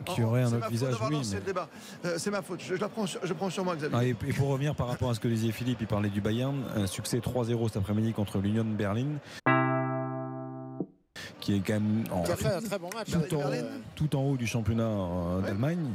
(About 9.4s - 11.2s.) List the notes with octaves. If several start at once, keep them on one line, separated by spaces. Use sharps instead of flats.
C3 E4 E5 A#5